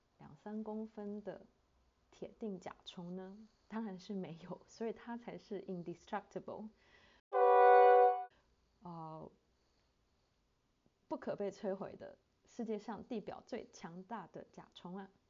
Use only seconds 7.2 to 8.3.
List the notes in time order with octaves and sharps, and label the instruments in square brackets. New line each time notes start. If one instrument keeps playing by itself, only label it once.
[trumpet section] G4 B4 C#5 F#5